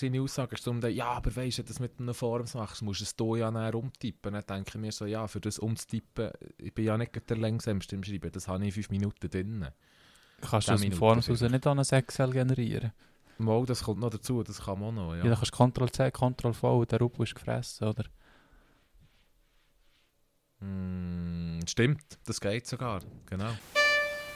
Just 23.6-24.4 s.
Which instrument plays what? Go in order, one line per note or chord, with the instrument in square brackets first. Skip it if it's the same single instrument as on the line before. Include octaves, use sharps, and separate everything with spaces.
[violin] D5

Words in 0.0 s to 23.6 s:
seine, Aussage ist zum ja, aber weißt du, das mit einer Forms machst, musst du es hier ja näher umtippen. Dann denke ich mir so, ja, für das umzutippen, ich bin ja nicht der längsamste im Schreiben, das habe ich in fünf Minuten drin. kannst du aus dem Forms raus nicht an ein Excel generieren. Mal, das kommt noch dazu, das kann man auch noch, Ja. ja. dann kannst du Ctrl-C, Ctrl-V und der Rupp ist gefressen, oder? Mm, stimmt, das geht sogar, genau.